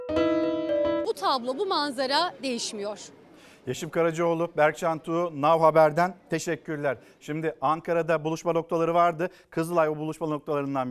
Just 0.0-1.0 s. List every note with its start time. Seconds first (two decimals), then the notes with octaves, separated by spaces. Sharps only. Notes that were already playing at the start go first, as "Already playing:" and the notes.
Already playing: B4
0.09 D#4
0.16 E4 B4
0.43 B4
0.69 D5
0.85 E4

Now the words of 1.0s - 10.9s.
bu tablo, bu manzara değişmiyor. Yeşim Karacaoğlu, Berkcan Tuğ, Nav Haber'den teşekkürler. Şimdi Ankara'da buluşma noktaları vardı. Kızılay o buluşma noktalarından